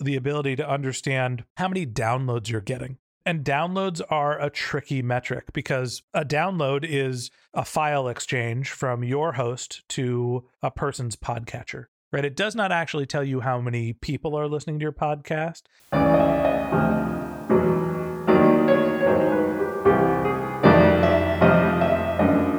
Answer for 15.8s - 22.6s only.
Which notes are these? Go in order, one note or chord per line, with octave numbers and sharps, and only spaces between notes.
C#2 C#3 E3 D5
D#5
E5
D#5
D2 C3 F3
E2 B2 F#3
D#2 D#3 F#3 D5
C#5
C#5
G#2 D#3 F#3 C5
B4
G4
C2 C3 E3 G4
G#4
F2 C3 D#3 F#3 D5
E5
F2 C3 F3 D#5
E5
F#2 D3 F3 D#5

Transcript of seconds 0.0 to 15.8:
the ability to understand how many downloads you're getting. And downloads are a tricky metric because a download is a file exchange from your host to a person's podcatcher, right? It does not actually tell you how many people are listening to your podcast.